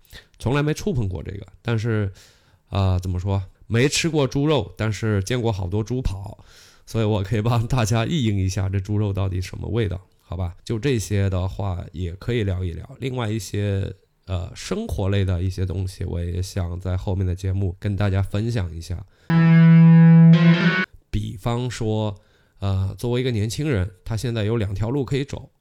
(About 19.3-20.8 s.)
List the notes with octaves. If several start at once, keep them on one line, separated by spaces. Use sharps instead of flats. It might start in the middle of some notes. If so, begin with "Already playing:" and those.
Already playing: E3
F3
E3
F3
G3
F#3